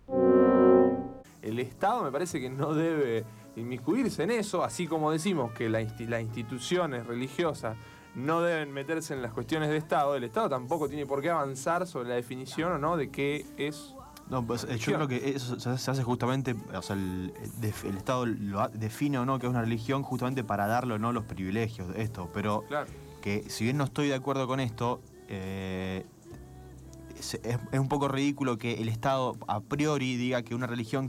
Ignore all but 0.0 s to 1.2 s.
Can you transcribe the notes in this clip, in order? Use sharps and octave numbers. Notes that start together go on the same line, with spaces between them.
F#2 B2 G3 C4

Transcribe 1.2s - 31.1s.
El Estado me parece que no debe inmiscuirse en eso, así como decimos que la insti- las instituciones religiosas no deben meterse en las cuestiones de Estado, el Estado tampoco tiene por qué avanzar sobre la definición o no de qué es No, pues eh, yo creo que eso se hace justamente, o sea, el, el Estado lo define o no que es una religión justamente para darle o no los privilegios de esto. Pero Claro. que si bien no estoy de acuerdo con esto, eh, es, es- es un poco ridículo que el Estado a priori diga que una religión